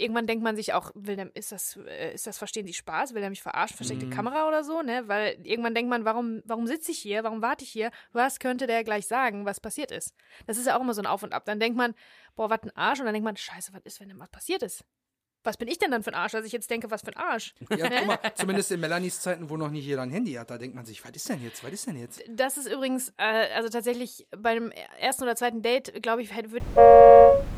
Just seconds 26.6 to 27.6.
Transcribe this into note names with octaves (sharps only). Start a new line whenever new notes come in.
A#3 C#5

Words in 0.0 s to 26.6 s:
Irgendwann denkt man sich auch, will der, ist das, äh, ist das, verstehen Sie Spaß? Will er mich verarschen? Versteckte Mhm. Kamera oder so, ne? Weil irgendwann denkt man, warum, warum sitze ich hier? Warum warte ich hier? Was könnte der gleich sagen, was passiert ist? Das ist ja auch immer so ein Auf und Ab. Dann denkt man, boah, was ein Arsch. Und dann denkt man, scheiße, was ist, wenn denn was passiert ist? Was bin ich denn dann für ein Arsch, dass ich jetzt denke, was für ein Arsch? Ja, guck mal, zumindest in Melanies Zeiten, wo noch nicht jeder ein Handy hat, da denkt man sich, was ist denn jetzt, was ist denn jetzt? Das ist übrigens, äh, also tatsächlich bei dem ersten oder zweiten Date, glaube ich, würde